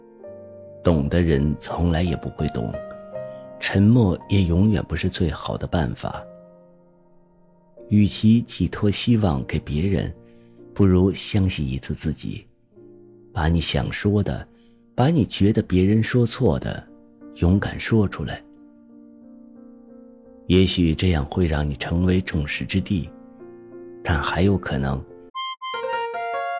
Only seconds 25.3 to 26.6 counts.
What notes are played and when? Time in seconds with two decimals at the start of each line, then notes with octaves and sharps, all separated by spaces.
25.35 C6
25.61 C6
25.74 A#4
25.83 C5 A#5
25.93 A#4
26.14 A#4 F5
26.34 C#5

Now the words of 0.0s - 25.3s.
懂的人从来也不会懂，沉默也永远不是最好的办法。与其寄托希望给别人，不如相信一次自己，把你想说的，把你觉得别人说错的，勇敢说出来。也许这样会让你成为众矢之的，但还有可能。